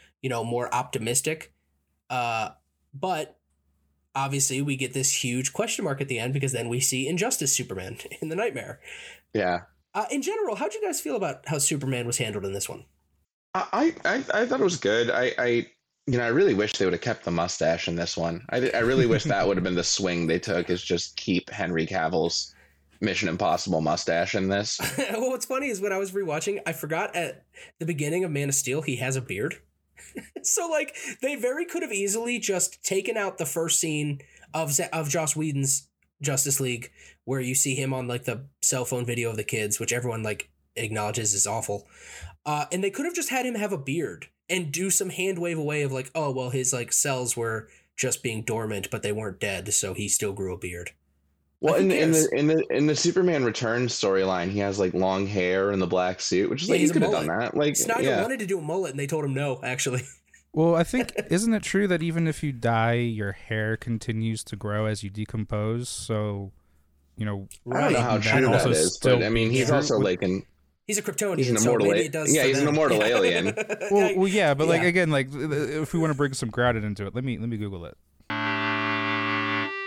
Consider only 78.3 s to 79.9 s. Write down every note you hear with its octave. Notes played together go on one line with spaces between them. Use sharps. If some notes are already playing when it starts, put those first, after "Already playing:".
Already playing: A2 A3 D4
G4